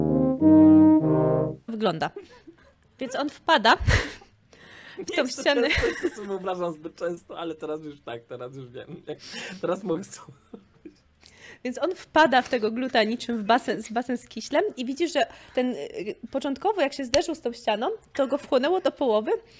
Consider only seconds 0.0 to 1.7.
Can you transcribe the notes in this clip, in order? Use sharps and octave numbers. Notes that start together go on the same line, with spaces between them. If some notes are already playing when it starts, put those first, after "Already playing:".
Already playing: D#2 C#3
C4
G2 D#3 D#4
C2 C3 D#3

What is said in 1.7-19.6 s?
wygląda. Więc on wpada w tą Nie, to ścianę. często to sobie wyobrażam zbyt często, ale teraz już tak, teraz już wiem. Teraz mogę. Więc on wpada w tego gluta niczym w basen, z basen z kiślem i widzisz, że ten y, początkowo jak się zderzył z tą ścianą, to go wchłonęło do połowy,